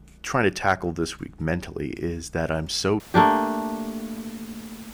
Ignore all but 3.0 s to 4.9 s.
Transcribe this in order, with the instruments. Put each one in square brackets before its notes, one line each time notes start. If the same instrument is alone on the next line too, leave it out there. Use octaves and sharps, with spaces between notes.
[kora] A3 A#3 D4 G4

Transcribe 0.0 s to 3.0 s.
trying to tackle this week mentally is that I'm so